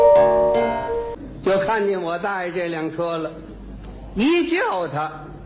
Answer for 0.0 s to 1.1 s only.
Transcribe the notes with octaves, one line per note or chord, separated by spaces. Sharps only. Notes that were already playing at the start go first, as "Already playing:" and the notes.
Already playing: A#4 D5
D2
C3 A#3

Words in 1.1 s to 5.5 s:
就看见我大爷这辆车了。一叫他，